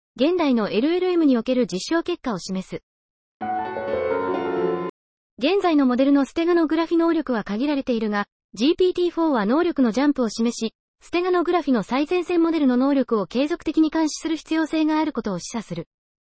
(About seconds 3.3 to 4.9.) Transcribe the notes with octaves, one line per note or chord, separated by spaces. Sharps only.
A2 F#5
A5
F#4
C#5
A3
C5
F#2 A#4
F#4
F4
A4
F3
F#4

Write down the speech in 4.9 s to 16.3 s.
現在のモデルのステガのグラフィ能力は限られているが、GPT-4 は能力のジャンプを示し、ステガノグラフィの最前線モデルの能力を継続的に監視する必要性があることを示唆する。